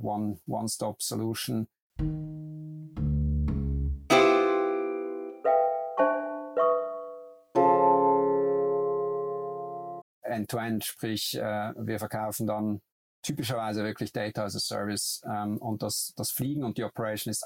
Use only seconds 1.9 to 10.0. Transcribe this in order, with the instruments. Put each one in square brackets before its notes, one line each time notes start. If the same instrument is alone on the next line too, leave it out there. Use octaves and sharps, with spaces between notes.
[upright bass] D#3
D2
C#2
[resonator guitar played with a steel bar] B3 E4 F4 G4 C5
[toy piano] A4 B4 E5 F5 G5
D4 C5 E5 G#5 A5 C#6
B4 E5 C#6 D#6
[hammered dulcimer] C#3 F3 A4